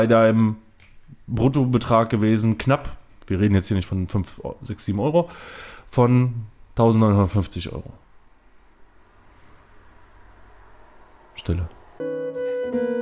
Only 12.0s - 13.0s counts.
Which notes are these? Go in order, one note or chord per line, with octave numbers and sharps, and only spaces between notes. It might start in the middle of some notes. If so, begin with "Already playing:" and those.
Already playing: D#3 C#4 B4
B4
B3
A#3 B4